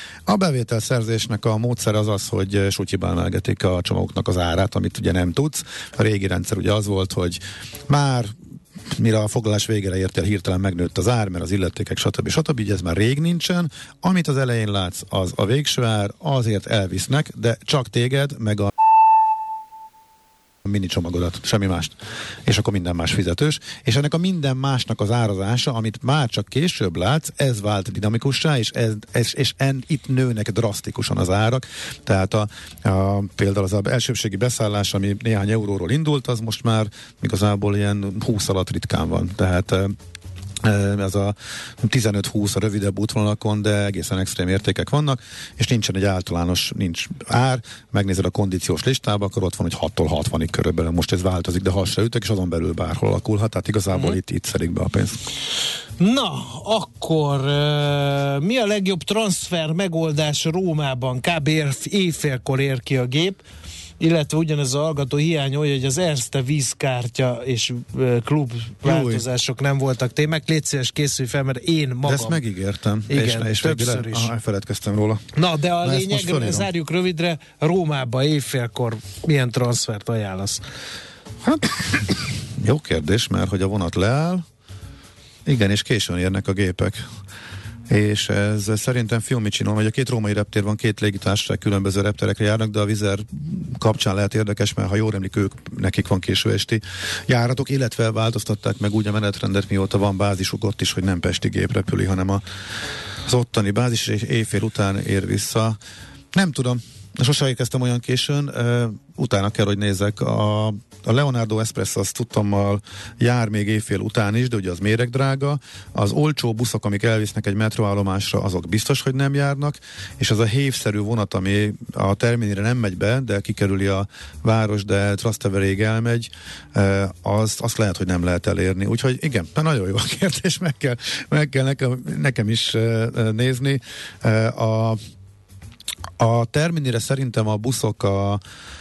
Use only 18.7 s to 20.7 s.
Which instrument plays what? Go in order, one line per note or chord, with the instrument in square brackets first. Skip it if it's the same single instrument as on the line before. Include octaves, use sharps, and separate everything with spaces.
[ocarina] A5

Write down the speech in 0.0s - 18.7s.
A bevétel szerzésnek a módszer az az, hogy sutyibán emelgetik a csomagoknak az árát, amit ugye nem tudsz. A régi rendszer ugye az volt, hogy már mire a foglalás végére értél, hirtelen megnőtt az ár, mert az illetékek, stb. stb. Így ez már rég nincsen. Amit az elején látsz, az a végső ár, azért elvisznek, de csak téged, meg a